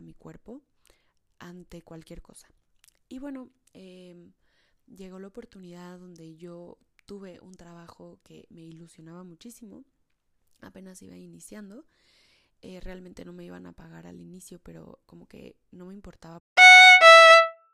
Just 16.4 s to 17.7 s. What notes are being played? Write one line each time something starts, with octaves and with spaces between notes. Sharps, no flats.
F#5
E5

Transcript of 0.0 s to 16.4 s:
mi cuerpo ante cualquier cosa. Y bueno, eh, llegó la oportunidad donde yo tuve un trabajo que me ilusionaba muchísimo, apenas iba iniciando eh, realmente no me iban a pagar al inicio, pero como que no me importaba